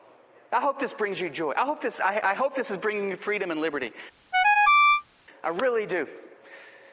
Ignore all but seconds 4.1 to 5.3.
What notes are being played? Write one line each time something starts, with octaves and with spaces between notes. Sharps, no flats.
F#5
G#5
G#5
D6